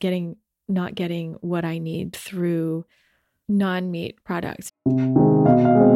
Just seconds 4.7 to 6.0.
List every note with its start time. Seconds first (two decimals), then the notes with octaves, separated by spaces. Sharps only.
4.86 C3
5.16 D#3 G#3 C4
5.45 B2 D#5 F5
5.65 D#5 F5
5.75 G#3 C4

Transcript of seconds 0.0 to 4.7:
getting not getting what I need through non meat products